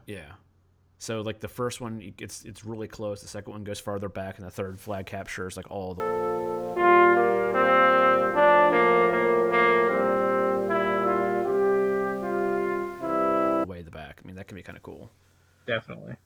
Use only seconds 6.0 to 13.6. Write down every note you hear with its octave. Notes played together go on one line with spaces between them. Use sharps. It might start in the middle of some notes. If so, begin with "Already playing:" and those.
Already playing: A#2 F3 A4
A#2 G3 F4
A#3
C4
A2 F3 D4
A#3
A#3
A#3
A#2 G3 C4
E4
F4
C3 G3 G4
F4
C3 E3 G3 E4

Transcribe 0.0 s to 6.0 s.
yeah, so like the first one, it's it's really close. The second one goes farther back, and the third flag capture is like all the